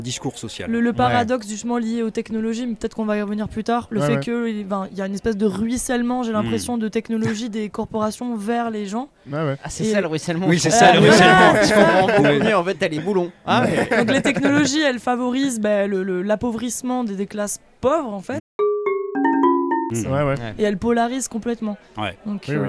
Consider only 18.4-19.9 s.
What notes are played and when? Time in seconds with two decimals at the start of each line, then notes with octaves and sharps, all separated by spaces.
18.59 G#4
18.86 G4
19.15 C#4
19.24 E4
19.33 C#4
19.43 F4
19.71 E4